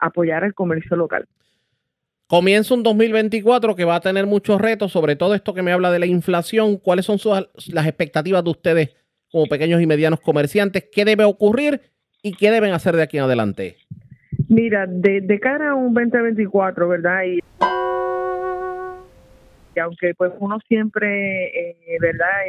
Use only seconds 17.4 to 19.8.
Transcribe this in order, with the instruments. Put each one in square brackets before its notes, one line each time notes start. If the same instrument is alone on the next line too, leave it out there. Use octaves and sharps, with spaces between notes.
[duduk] F#4 [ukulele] C5 B5